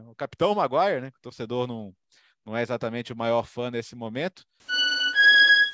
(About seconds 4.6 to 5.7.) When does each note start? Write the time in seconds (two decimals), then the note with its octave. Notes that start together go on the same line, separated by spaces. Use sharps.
4.71 F#6
5.17 G#6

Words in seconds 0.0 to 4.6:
O capitão Maguire, né? O torcedor não, não é exatamente o maior fã nesse momento,